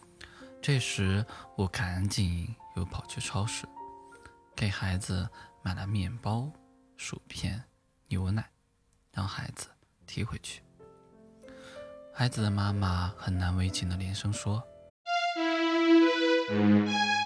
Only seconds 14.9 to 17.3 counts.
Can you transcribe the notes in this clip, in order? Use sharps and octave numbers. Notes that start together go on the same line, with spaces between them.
F5
E4
B4
G#2
G#5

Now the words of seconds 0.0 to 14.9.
这时我赶紧又跑去超市，给孩子买了面包、薯片、牛奶，让孩子提回去。孩子的妈妈很难为情的连声说